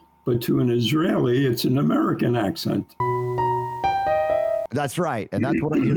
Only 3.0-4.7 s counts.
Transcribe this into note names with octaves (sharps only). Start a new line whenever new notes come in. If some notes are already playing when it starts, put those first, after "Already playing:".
Already playing: B2 B5
A#5
G5
D#5
E5